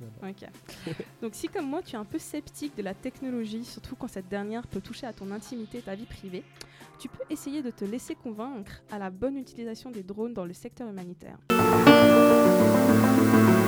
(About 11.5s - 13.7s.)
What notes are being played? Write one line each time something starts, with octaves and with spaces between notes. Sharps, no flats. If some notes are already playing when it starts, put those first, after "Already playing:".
Already playing: F#3 A#3 A4
A#1
A#1
A#3 D4
A#1
A#3
A#3
F#3
A2
C4
A2
C4
A2
A2
F#3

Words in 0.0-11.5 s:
Ok. Donc, si comme moi, tu es un peu sceptique de la technologie, surtout quand cette dernière peut toucher à ton intimité et ta vie privée, tu peux essayer de te laisser convaincre à la bonne utilisation des drones dans le secteur humanitaire.